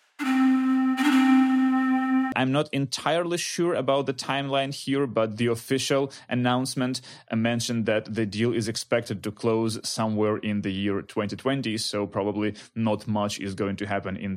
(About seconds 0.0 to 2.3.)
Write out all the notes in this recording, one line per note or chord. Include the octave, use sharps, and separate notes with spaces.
D4
C4
C4
D4
C4